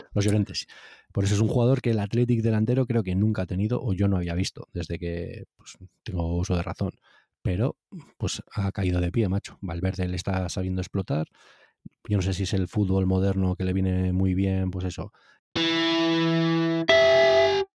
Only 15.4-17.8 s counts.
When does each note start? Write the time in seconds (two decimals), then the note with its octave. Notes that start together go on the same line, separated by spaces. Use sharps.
15.56 E3
16.89 G4 E5 G#5